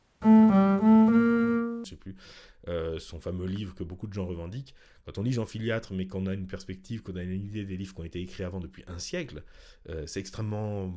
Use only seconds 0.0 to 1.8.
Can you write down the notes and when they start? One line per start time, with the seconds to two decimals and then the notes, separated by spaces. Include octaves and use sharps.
0.23 A3
0.53 G3
0.82 A3
1.12 A#3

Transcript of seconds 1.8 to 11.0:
je sais plus, euh, son fameux livre que beaucoup de gens revendiquent, quand on lit Jean Filiatre, mais qu'on a une perspective, qu'on a une idée des livres qui ont été écrits avant depuis un siècle, c'est extrêmement